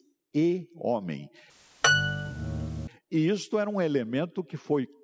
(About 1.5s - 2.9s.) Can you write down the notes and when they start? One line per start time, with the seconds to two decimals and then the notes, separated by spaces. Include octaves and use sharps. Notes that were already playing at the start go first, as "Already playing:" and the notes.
1.84 G1 D3 F#6
2.31 D#2 A2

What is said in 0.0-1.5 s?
e homem.